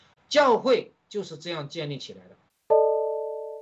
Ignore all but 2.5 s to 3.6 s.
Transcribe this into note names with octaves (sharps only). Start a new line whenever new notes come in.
A4 D5 D#5 A5